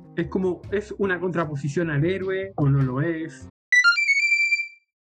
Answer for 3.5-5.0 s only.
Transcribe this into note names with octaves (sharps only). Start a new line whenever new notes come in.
B6
F6
D7
C#7
D7